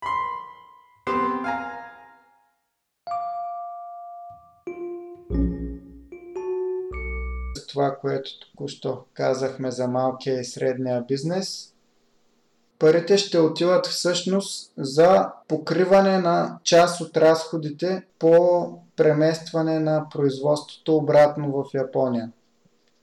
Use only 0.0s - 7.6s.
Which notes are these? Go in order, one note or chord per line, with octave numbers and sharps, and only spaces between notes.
B5 C6
B3 C4 G4 C5
F5 G#5 A#5
F5 D6
F4
A#1 F3 C#4
F4
F#4 A5
B1 D6 C#7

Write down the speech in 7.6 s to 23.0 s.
с това, което току-що казахме за малкия и средния бизнес, парите ще отиват всъщност за покриване на част от разходите по преместване на производството обратно в Япония